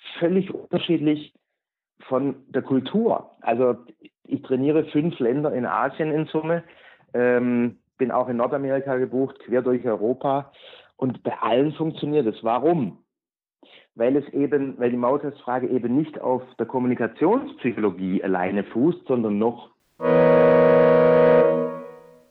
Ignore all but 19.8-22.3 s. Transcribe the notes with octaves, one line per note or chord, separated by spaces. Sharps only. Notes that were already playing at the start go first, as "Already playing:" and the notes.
E3 B3 A#4 B4 C#5 D#5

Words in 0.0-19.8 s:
völlig unterschiedlich von der Kultur. Also ich trainiere fünf Länder in Asien in Summe, ähm, bin auch in Nordamerika gebucht, quer durch Europa und bei allen funktioniert es. Warum? Weil es eben, weil die Mautestfrage eben nicht auf der Kommunikationspsychologie alleine fußt, sondern noch